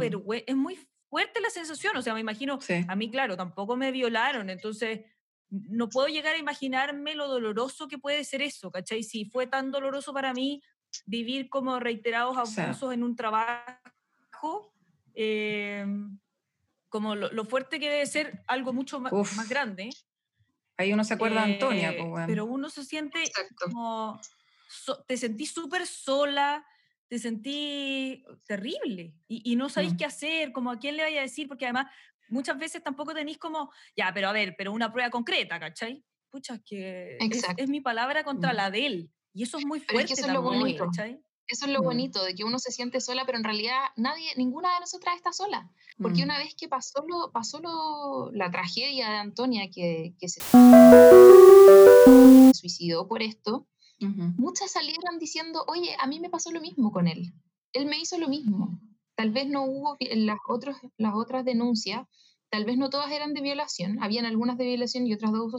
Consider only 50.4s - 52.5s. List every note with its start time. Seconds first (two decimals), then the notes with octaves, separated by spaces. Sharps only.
50.54 B3
50.73 E5
50.92 B4
51.11 F#4
51.29 G4
51.49 G4
51.68 D5
51.86 B4
52.06 C4
52.25 C4